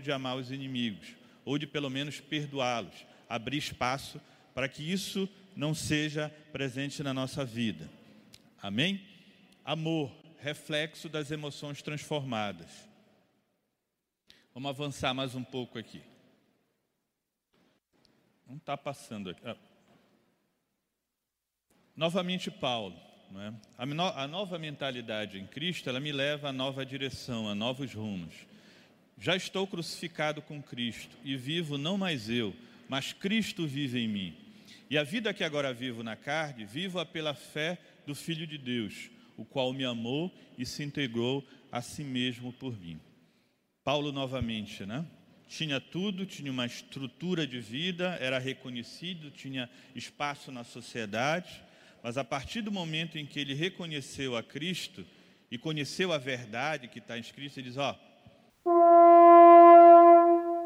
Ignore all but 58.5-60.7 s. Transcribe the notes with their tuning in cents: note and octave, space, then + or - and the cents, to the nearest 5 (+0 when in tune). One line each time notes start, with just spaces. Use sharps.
F4 -40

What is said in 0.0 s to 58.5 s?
de amar os inimigos ou de pelo menos perdoá-los, abrir espaço para que isso não seja presente na nossa vida. Amém? Amor, reflexo das emoções transformadas. Vamos avançar mais um pouco aqui. Não está passando aqui. Ah. Novamente, Paulo. É? A, no, a nova mentalidade em Cristo, ela me leva a nova direção, a novos rumos. Já estou crucificado com Cristo e vivo não mais eu, mas Cristo vive em mim. E a vida que agora vivo na carne, vivo-a pela fé do Filho de Deus, o qual me amou e se entregou a si mesmo por mim. Paulo novamente, né? Tinha tudo, tinha uma estrutura de vida, era reconhecido, tinha espaço na sociedade, mas a partir do momento em que ele reconheceu a Cristo e conheceu a verdade que está escrita, ele diz: Ó, oh,